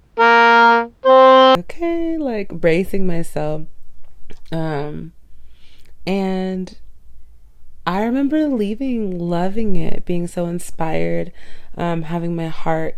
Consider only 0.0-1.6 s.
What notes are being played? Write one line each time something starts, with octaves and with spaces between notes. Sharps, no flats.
A#3 A#4
C4 C5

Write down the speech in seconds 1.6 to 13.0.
okay, like bracing myself. Um, and I remember leaving, loving it, being so inspired, um, having my heart